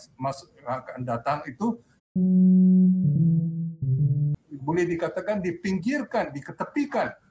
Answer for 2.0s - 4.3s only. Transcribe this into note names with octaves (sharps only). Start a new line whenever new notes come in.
F#3
D3
E3
C3
D3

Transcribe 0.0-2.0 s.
mas, akan datang itu